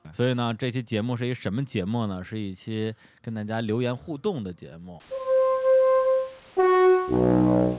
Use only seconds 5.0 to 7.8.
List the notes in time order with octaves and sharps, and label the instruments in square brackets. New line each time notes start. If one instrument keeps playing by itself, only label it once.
[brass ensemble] C5
F#4
B1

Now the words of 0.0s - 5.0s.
所以呢，这期节目是一什么节目呢？是一期跟大家留言互动的节目。